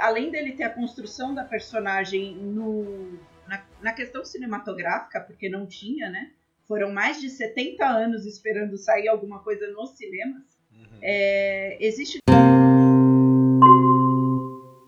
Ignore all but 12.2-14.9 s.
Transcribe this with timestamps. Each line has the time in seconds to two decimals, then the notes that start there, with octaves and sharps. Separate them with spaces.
12.28 C3 A#3
13.62 F#4 C6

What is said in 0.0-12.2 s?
além dele ter a construção da personagem no na, na questão cinematográfica, porque não tinha, né? Foram mais de 70 anos esperando sair alguma coisa nos cinemas. Uhum. É, existe